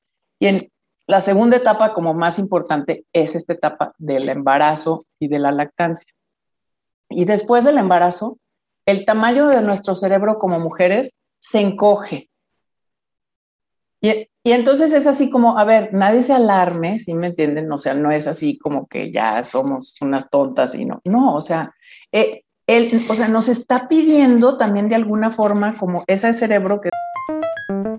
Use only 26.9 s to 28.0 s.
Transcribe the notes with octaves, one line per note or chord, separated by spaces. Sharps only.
F5
C6
D#4
E5
G#6
G3
A3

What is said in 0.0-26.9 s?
Y en la segunda etapa, como más importante, es esta etapa del embarazo y de la lactancia. Y después del embarazo, el tamaño de nuestro cerebro como mujeres se encoge y, entonces es así como, a ver, nadie se alarme, ¿sí me entienden? O sea, no es así como que ya somos unas tontas y no, no, o sea, eh, él, o sea, nos está pidiendo también de alguna forma, como ese cerebro que